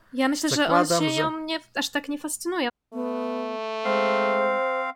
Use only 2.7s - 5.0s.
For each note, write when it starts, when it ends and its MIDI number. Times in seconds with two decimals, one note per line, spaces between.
2.93 4.54 57
2.93 3.55 59
3.85 4.56 56
3.85 4.90 60
3.85 4.80 72
3.85 4.90 77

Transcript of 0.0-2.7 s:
Ja myślę, że on Zakładam, się że- ją nie, aż tak nie fascynuje.